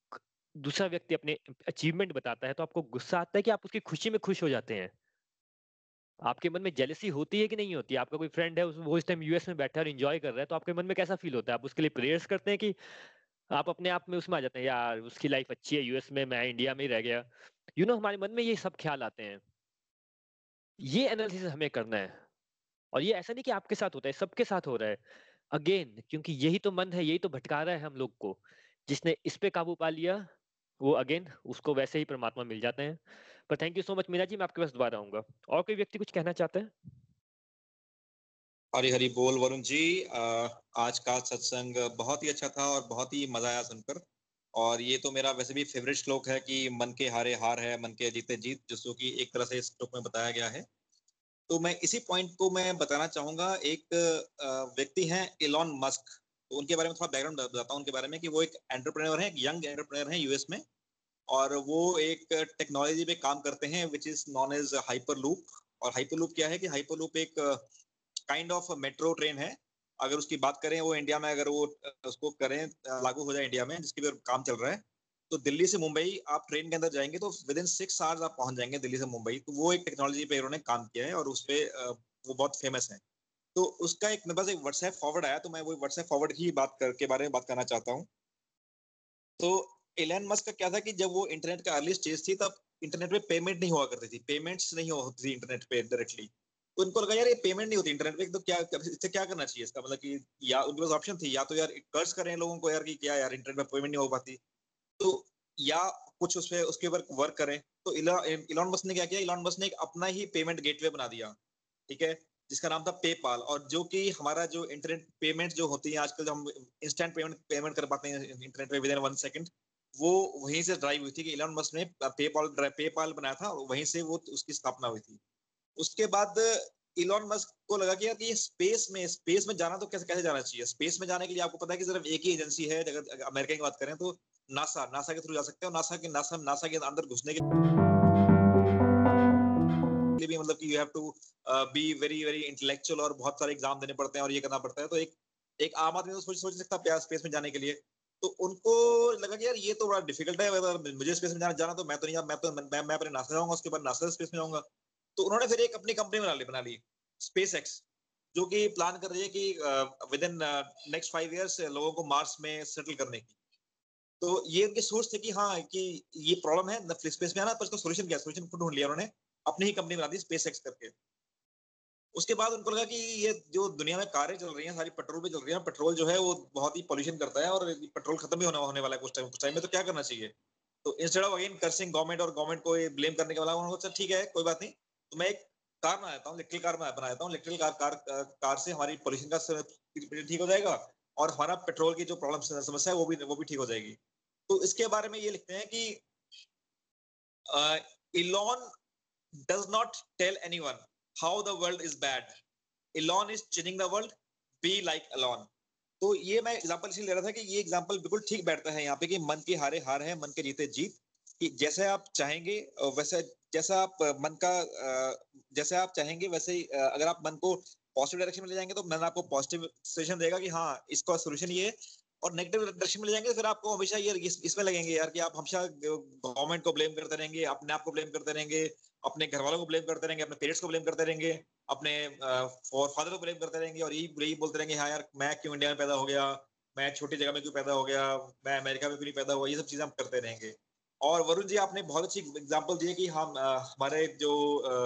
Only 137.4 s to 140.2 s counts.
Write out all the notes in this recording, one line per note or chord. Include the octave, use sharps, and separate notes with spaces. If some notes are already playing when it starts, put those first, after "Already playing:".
Already playing: D3 E4
E3
G2
G2
G2
G3
B3
B3
B3
E3
B3